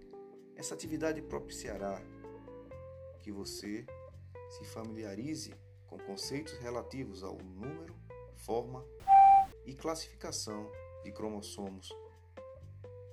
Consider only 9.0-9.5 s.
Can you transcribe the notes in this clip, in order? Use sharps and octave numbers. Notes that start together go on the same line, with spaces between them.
G5